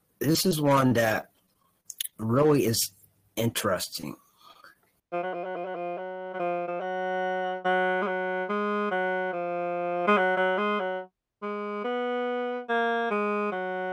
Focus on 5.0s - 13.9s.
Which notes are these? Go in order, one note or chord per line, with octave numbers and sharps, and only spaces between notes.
F3
F#3
F3
F#3
F3
F#3
F3
F#3
F#3
F3
F3
F#3
F#3
G#3
F#3
G#3
F#3
F3
G#3
F#3
F#3
G#3
F#3
G#3
B3
A#3
G#3
F#3